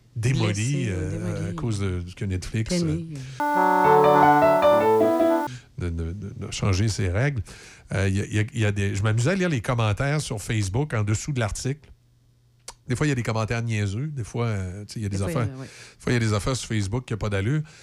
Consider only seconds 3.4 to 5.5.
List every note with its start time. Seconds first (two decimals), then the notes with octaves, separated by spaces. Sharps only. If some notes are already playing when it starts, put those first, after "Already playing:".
Already playing: D4
3.55 F#3
3.84 D3 A4
4.04 D5
4.14 D4
4.22 F#5
4.42 F#3 E5
4.62 D5
4.71 A2
4.80 A4
5.00 B3 E4
5.20 E4
5.30 D4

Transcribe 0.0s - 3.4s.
euh, Blessés, euh, démolis. à cause de, que Netflix Peinés,